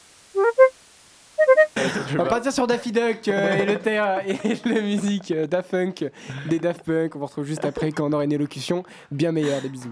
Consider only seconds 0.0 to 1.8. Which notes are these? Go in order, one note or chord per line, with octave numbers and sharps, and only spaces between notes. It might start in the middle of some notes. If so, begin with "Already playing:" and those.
G4
A#4
C5
D#5
C5
D#5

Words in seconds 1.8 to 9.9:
on va partir sur Daffy Duck euh, et le terre et la musique euh, Daft Punk des Daft Punk. On vous retrouve juste après quand on aura une élocution bien meilleure. Des bisous.